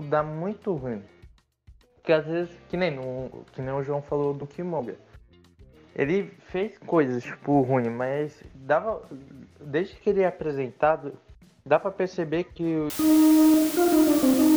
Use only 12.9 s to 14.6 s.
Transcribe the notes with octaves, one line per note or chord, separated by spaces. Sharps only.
D#4
F4
D#4
D4
C4
D#4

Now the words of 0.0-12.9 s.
dá muito ruim. Porque às vezes, que nem, no, que nem o João falou do Killmonger. Ele fez coisas, tipo, ruim, mas dava. Desde que ele é apresentado, dá pra perceber que o